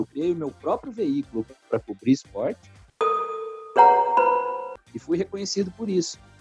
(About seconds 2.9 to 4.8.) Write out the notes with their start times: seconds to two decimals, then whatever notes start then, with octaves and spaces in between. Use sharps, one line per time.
3.01 A4 A#4 D#6
3.76 G#4 B4 C#5 F#5 A#5
4.17 B4 C5 B5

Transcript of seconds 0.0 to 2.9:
Eu criei o meu próprio veículo para cobrir esporte